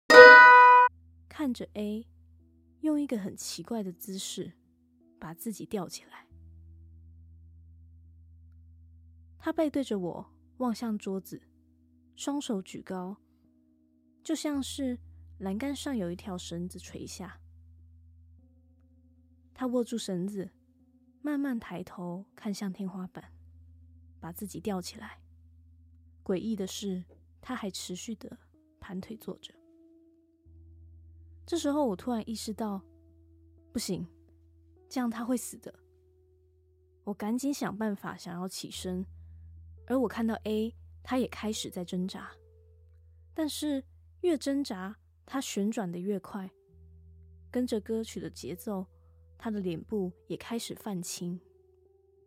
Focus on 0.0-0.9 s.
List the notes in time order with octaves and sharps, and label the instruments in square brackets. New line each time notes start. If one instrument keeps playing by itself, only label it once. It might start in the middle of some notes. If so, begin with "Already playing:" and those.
[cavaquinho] B4 D#5